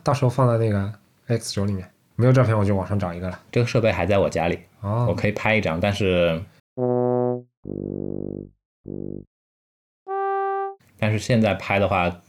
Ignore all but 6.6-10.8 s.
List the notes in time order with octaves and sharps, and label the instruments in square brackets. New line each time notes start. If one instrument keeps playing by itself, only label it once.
[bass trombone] B2
G1
G1
[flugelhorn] G4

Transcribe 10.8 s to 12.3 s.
但是现在拍的话，